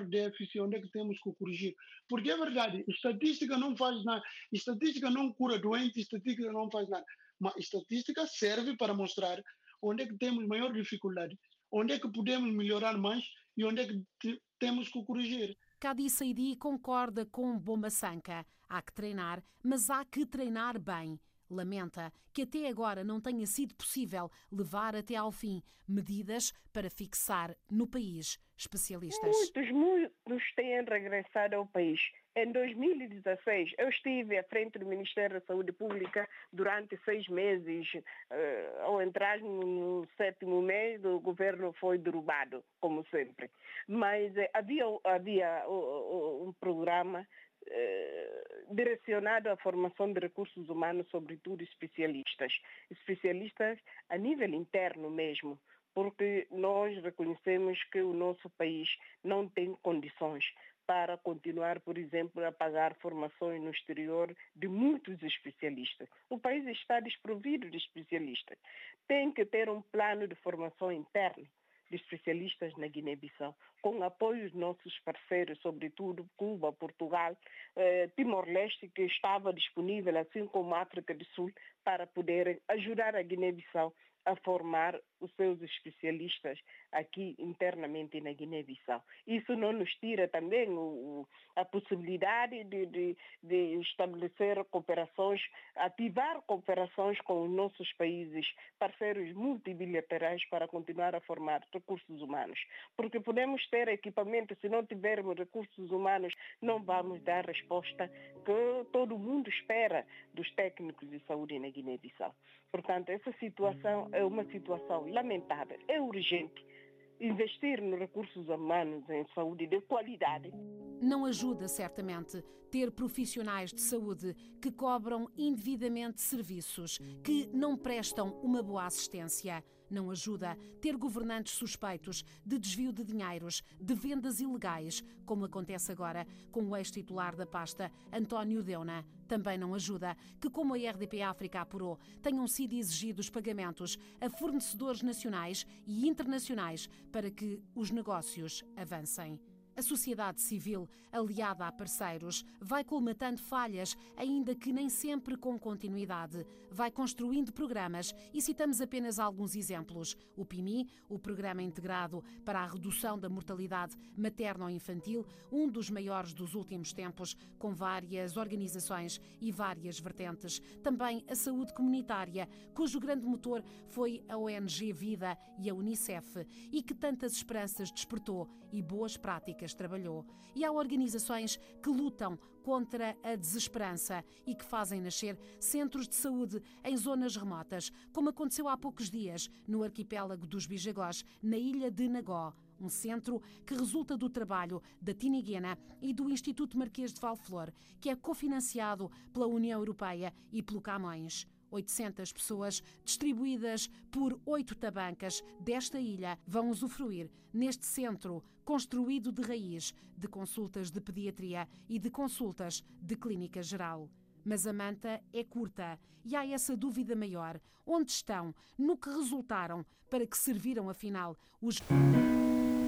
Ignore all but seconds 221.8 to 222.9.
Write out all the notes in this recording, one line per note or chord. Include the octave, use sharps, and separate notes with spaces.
C#3 F3
B3 D#4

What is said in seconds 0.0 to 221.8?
déficit, onde é que temos que corrigir. Porque é verdade, estatística não faz nada, estatística não cura doente, estatística não faz nada. Mas estatística serve para mostrar onde é que temos maior dificuldade, onde é que podemos melhorar mais e onde é que temos que corrigir. Cadi Saidi concorda com Bomba Sanca. Há que treinar, mas há que treinar bem. Lamenta que até agora não tenha sido possível levar até ao fim medidas para fixar no país especialistas. Muitos, muitos têm regressado ao país em 2016, eu estive à frente do Ministério da Saúde Pública durante seis meses. Uh, ao entrar no sétimo mês, o governo foi derrubado, como sempre. Mas uh, havia, havia uh, um programa direcionado à formação de recursos humanos, sobretudo especialistas. Especialistas a nível interno mesmo, porque nós reconhecemos que o nosso país não tem condições para continuar, por exemplo, a pagar formações no exterior de muitos especialistas. O país está desprovido de especialistas. Tem que ter um plano de formação interna de especialistas na Guiné-Bissau, com apoio dos nossos parceiros, sobretudo Cuba, Portugal, eh, Timor-Leste, que estava disponível, assim como a África do Sul, para poderem ajudar a Guiné-Bissau a formar os seus especialistas aqui internamente na Guiné-Bissau. Isso não nos tira também o, a possibilidade de, de, de, estabelecer cooperações, ativar cooperações com os nossos países, parceiros multibilaterais para continuar a formar recursos humanos. Porque podemos ter equipamento, se não tivermos recursos humanos, não vamos dar a resposta que todo mundo espera dos técnicos de saúde na Guiné-Bissau. Portanto, essa situação é uma situação lamentável, é urgente investir nos recursos humanos em saúde de qualidade. Não ajuda, certamente, ter profissionais de saúde que cobram indevidamente serviços, que não prestam uma boa assistência. Não ajuda ter governantes suspeitos de desvio de dinheiros, de vendas ilegais, como acontece agora com o ex-titular da pasta, António Deuna. Também não ajuda que, como a RDP África apurou, tenham sido exigidos pagamentos a fornecedores nacionais e internacionais para que os negócios avancem. A sociedade civil, aliada a parceiros, vai colmatando falhas, ainda que nem sempre com continuidade. Vai construindo programas e citamos apenas alguns exemplos. O PIMI, o Programa Integrado para a Redução da Mortalidade Materno-Infantil, um dos maiores dos últimos tempos, com várias organizações e várias vertentes. Também a saúde comunitária, cujo grande motor foi a ONG Vida e a Unicef, e que tantas esperanças despertou e boas práticas trabalhou. E há organizações que lutam contra a desesperança e que fazem nascer centros de saúde em zonas remotas, como aconteceu há poucos dias no arquipélago dos Bijagós, na ilha de Nagó um centro que resulta do trabalho da Tiniguena e do Instituto Marquês de Valflor, que é cofinanciado pela União Europeia e pelo Camões. 800 pessoas, distribuídas por oito tabancas desta ilha, vão usufruir neste centro construído de raiz de consultas de pediatria e de consultas de clínica geral. Mas a manta é curta e há essa dúvida maior. Onde estão? No que resultaram? Para que serviram, afinal, os